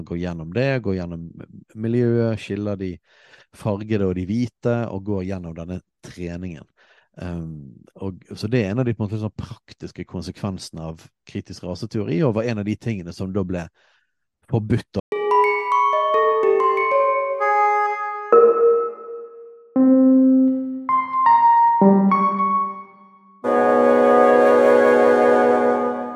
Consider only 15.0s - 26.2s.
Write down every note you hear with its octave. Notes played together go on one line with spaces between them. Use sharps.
G#4
B5
C#7
C#6
D#5
A4
G4
C6
C#7
C#5
G#4
A#4
C4
C6
A#5
G3
C#6
G#2 B2 B3 C#5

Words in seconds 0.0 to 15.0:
går gjennom det, går gjennom miljøet, skiller de fargede og de hvite, og går gjennom denne treningen. Um, og, så det er en av de måte, sånn praktiske konsekvensene av kritisk raseteori, og var en av de tingene som da ble forbudt